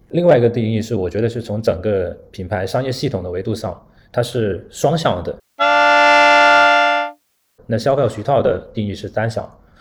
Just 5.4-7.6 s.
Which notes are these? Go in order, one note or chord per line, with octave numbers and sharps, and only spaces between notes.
D4 F5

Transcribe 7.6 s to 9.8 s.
那消费渠道的定义是单向，